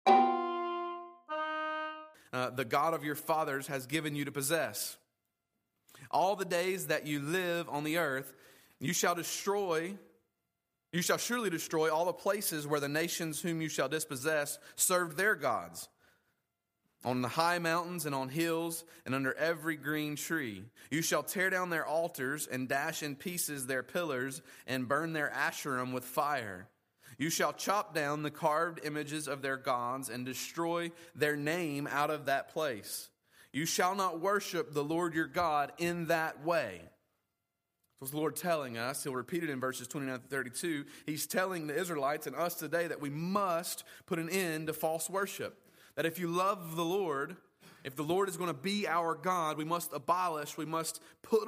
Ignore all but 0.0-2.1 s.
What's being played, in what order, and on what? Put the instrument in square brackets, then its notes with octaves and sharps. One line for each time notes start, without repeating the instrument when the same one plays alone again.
[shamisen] B3 F#4 G5 [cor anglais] F4
[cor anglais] D#4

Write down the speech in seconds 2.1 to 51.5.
uh, the God of your fathers has given you to possess. All the days that you live on the earth, you shall destroy, you shall surely destroy all the places where the nations whom you shall dispossess served their gods on the high mountains and on hills and under every green tree. You shall tear down their altars and dash in pieces their pillars and burn their asherim with fire. You shall chop down the carved images of their gods and destroy their name out of that place. You shall not worship the Lord your God in that way. What's the Lord telling us? He'll repeat it in verses 29 to 32. He's telling the Israelites and us today that we must put an end to false worship. That if you love the Lord, if the Lord is going to be our God, we must abolish, we must put